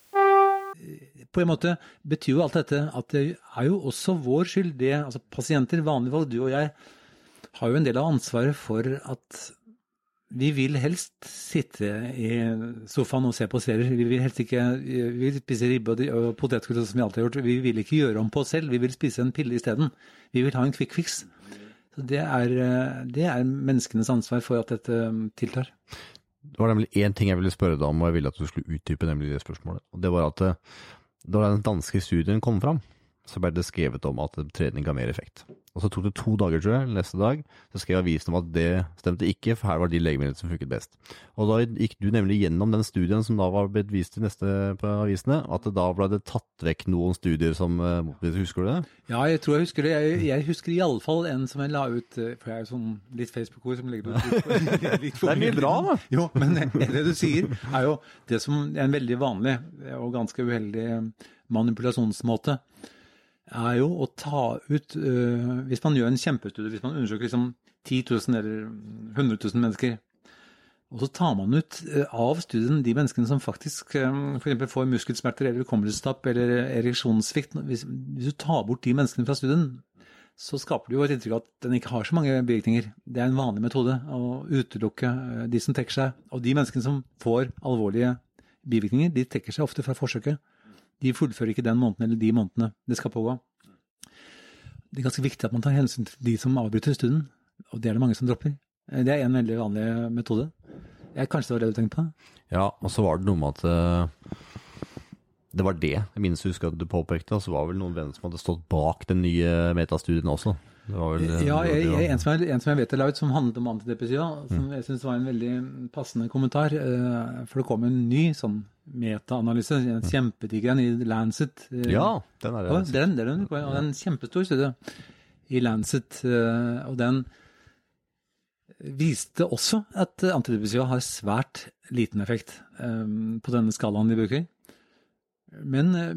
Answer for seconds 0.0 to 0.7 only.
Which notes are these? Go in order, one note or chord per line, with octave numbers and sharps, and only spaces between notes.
G4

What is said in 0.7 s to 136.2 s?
på en måte betyr jo alt dette at det er jo også vår skyld. Det, altså pasienter, vanlige folk, du og jeg, har jo en del av ansvaret for at vi vil helst sitte i sofaen og se på serier. Vi vil helst ikke vi spise ribbe og potetgull som vi alltid har gjort. Vi vil ikke gjøre om på oss selv, vi vil spise en pille isteden. Vi vil ha en quick fix. Så det er, det er menneskenes ansvar for at dette um, tiltar. Det var nemlig én ting jeg ville spørre deg om, og jeg ville at du skulle utdype nemlig det spørsmålet. Og det var at eh, da den danske studien kom fram, så ble det skrevet om at trening ga mer effekt. Og så tok det to dager, tror jeg, neste dag, så skrev avisen om at det stemte ikke, for her var de legemidlene som funket best. Og da gikk du nemlig gjennom den studien som da var blitt vist i neste på avisene, at det da ble det tatt vekk noen studier som eh, Husker du det? Ja, jeg tror jeg husker det. Jeg, jeg husker iallfall en som jeg la ut, eh, for jeg er jo sånn litt Facebook-ord som legger ut litt, litt Det er mye bra, da! Jo, men det du sier, er jo det som er en veldig vanlig og ganske uheldig manipulasjonsmåte er jo å ta ut uh, Hvis man gjør en kjempestudie, hvis man undersøker liksom 10 000 eller 100 000 mennesker, og så tar man ut uh, av studien de menneskene som faktisk um, f.eks. får muskelsmerter eller hukommelsestap eller ereksjonssvikt hvis, hvis, du tar bort de menneskene fra studien, så skaper du jo et inntrykk av at den ikke har så mange bivirkninger. Det er en vanlig metode å utelukke øh, de som trekker seg. Og de menneskene som får alvorlige bivirkninger, de trekker seg ofte fra forsøket de fullfører ikke den måneden eller de månedene det skal pågå. Det er ganske viktig at man tar hensyn til de som avbryter studien, og det er det mange som dropper. Det er en veldig vanlig metode. Jeg, kanskje det var det du tenkte på? Ja, og så var det noe med at uh, det var det jeg minst husker at du påpekte, og så var det vel noen venner som hadde stått bak den nye metastudien også. Det var vel eh, Ja, jeg, jeg, en, som jeg, en som jeg vet er laget, som handlet om antidepressiva, som jeg syns var en veldig passende kommentar. eh, For det kom en ny sånn metaanalyse, en kjempediger en i Lancet. eh, Ja, den er det. den, den, den, og den kjempestor studie i Lancet, eh, og den viste også at antidepressiva har svært liten effekt eh, på denne skalaen de bruker. Men